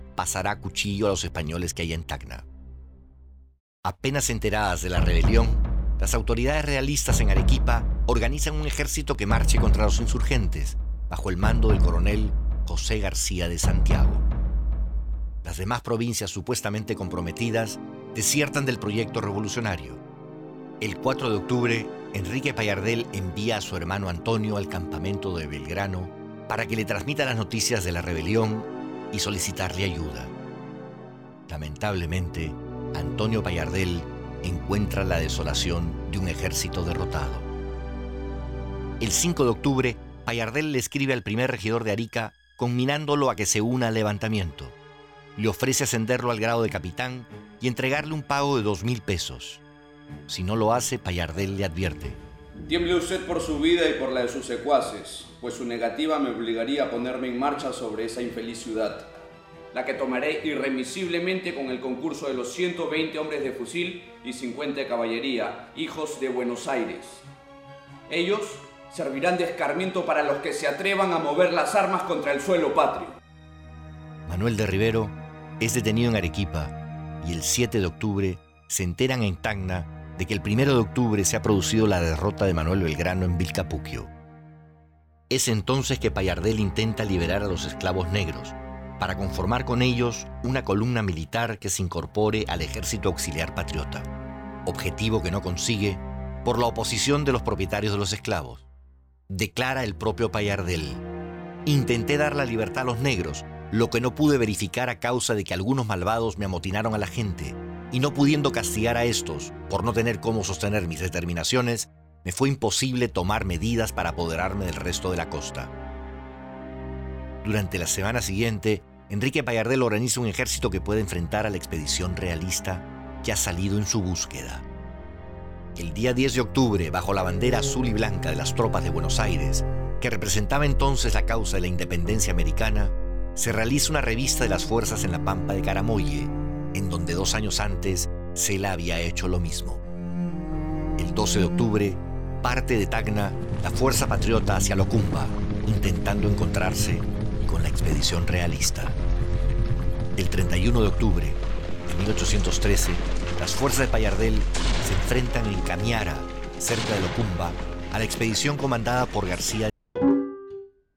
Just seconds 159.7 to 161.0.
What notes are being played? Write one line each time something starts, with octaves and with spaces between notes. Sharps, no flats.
B4
C#4
G4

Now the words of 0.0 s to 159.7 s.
pasará cuchillo a los españoles que hay en Tacna. Apenas enteradas de la rebelión, las autoridades realistas en Arequipa organizan un ejército que marche contra los insurgentes, bajo el mando del coronel José García de Santiago. Las demás provincias supuestamente comprometidas desiertan del proyecto revolucionario. El 4 de octubre, Enrique Payardel envía a su hermano Antonio al campamento de Belgrano para que le transmita las noticias de la rebelión y solicitarle ayuda. Lamentablemente, Antonio Payardel encuentra la desolación de un ejército derrotado. El 5 de octubre, Payardel le escribe al primer regidor de Arica conminándolo a que se una al levantamiento. Le ofrece ascenderlo al grado de capitán y entregarle un pago de dos mil pesos. Si no lo hace, Payardel le advierte. Tiemble usted por su vida y por la de sus secuaces, pues su negativa me obligaría a ponerme en marcha sobre esa infeliz ciudad, la que tomaré irremisiblemente con el concurso de los 120 hombres de fusil y 50 de caballería, hijos de Buenos Aires. Ellos servirán de escarmiento para los que se atrevan a mover las armas contra el suelo patrio. Manuel de Rivero es detenido en Arequipa y el 7 de octubre se enteran en Tacna de que el 1 de octubre se ha producido la derrota de Manuel Belgrano en Vilcapuquio. Es entonces que Payardel intenta liberar a los esclavos negros para conformar con ellos una columna militar que se incorpore al ejército auxiliar patriota, objetivo que no consigue por la oposición de los propietarios de los esclavos. Declara el propio Payardel, intenté dar la libertad a los negros, lo que no pude verificar a causa de que algunos malvados me amotinaron a la gente y no pudiendo castigar a estos por no tener cómo sostener mis determinaciones, me fue imposible tomar medidas para apoderarme del resto de la costa. Durante la semana siguiente, Enrique Payardel organiza un ejército que puede enfrentar a la expedición realista que ha salido en su búsqueda. El día 10 de octubre, bajo la bandera azul y blanca de las tropas de Buenos Aires, que representaba entonces la causa de la independencia americana, se realiza una revista de las fuerzas en la pampa de Caramoye, en donde dos años antes Cela había hecho lo mismo. El 12 de octubre, parte de Tacna la fuerza patriota hacia Locumba, intentando encontrarse con la expedición realista. El 31 de octubre de 1813, las fuerzas de Payardel se enfrentan en Cañara, cerca de Locumba, a la expedición comandada por García